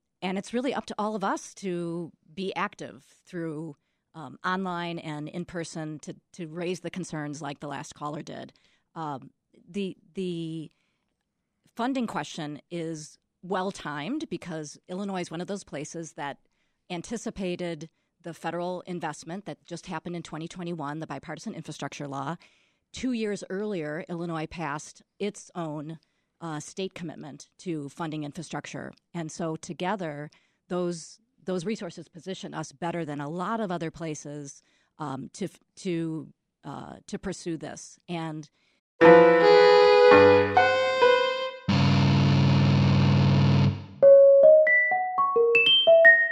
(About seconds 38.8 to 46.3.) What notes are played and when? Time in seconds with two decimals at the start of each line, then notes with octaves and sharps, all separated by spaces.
39.01 E3 F3 B4
39.42 G#4
40.11 G2
40.57 C5 F#5
41.02 B4
41.69 G2 C#3
44.03 C#5
44.43 D#5
44.67 B6
44.91 F#5
45.18 C#6
45.36 A#4
45.55 E7
45.66 G7
45.87 E5
46.05 A#6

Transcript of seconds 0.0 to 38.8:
and it's really up to all of us to be active through um, online and in person to to raise the concerns like the last caller did. Um, the the funding question is well timed because Illinois is one of those places that anticipated the federal investment that just happened in 2021, the bipartisan infrastructure law. Two years earlier, Illinois passed its own uh, state commitment to funding infrastructure, and so together, those those resources position us better than a lot of other places um, to to uh, to pursue this, and